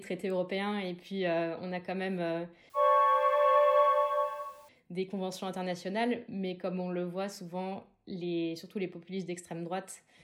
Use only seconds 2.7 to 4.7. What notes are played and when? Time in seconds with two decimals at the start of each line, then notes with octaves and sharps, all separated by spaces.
2.75 C5 D5 A5 C#6